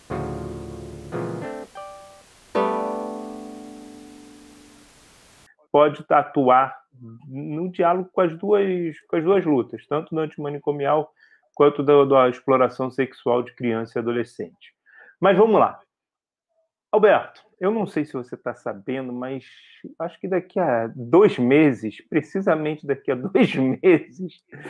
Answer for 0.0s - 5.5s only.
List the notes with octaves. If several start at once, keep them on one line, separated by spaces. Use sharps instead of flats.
D2 A2 C#3 F3 F4 F#4
A#2 C#3 E3 F3 G#3 B3
A3 C4 D4
D5 G5
G3 A3 B3 D4